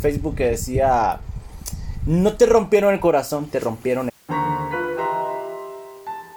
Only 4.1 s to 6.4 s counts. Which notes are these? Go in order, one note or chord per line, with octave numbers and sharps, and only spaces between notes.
D#2 D3 C5 A#5 C#6 B6
F4 B4 B6
G4 D#5 E5 A#5 C6
A5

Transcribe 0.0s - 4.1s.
Facebook que decía no te rompieron el corazón, te rompieron